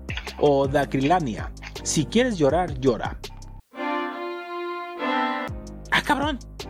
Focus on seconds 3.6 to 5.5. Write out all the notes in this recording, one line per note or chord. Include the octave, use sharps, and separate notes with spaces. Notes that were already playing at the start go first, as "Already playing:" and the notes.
C4 D4 F4 D5
F4
B3 C4 D4 C5 E5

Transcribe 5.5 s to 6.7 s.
Ah, cabrón.